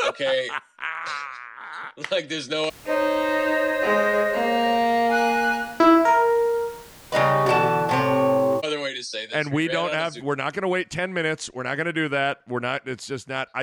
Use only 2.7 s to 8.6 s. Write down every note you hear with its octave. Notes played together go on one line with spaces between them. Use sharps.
D#4 C5 C#5 D#5
G#3
A#3
G#5 F#6
E4
A#4
C#3 G3 D#4 B4
B2 D3 E3 A5
A2 C3 C#5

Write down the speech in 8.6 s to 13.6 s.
other way to say this. and we ran don't have we're not going to wait 10 minutes we're not going to do that we're not it's just not I,